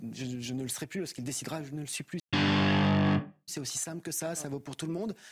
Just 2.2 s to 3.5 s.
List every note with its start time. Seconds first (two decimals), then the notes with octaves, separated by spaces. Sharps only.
2.33 G2 D3